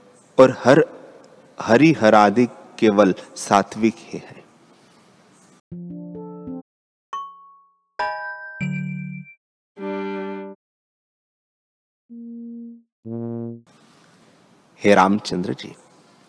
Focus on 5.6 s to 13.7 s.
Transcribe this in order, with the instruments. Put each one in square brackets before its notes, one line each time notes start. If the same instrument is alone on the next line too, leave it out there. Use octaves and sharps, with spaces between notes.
[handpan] F3
D4
A4
C4
[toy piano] C#6
[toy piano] D#5 G#5 B5 [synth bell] G6
[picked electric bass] D3 F#3 [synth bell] D7
[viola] G3 D4
[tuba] A#3
A#2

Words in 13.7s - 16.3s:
हे रामचंद्र जी,